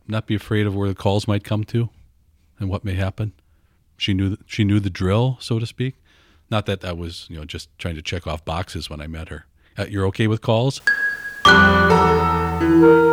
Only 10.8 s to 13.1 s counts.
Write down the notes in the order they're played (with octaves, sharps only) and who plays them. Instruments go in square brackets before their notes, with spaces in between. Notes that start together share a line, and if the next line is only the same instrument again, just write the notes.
[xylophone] G#6
[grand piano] F2 G3 G7 [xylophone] D6 F#6
[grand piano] E2 A4 A#5
E3
[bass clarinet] A#4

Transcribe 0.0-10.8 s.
not be afraid of where the calls might come to and what may happen. She knew she knew the drill, so to speak. Not that I was you know just trying to check off boxes when I met her. Uh, you're okay with calls?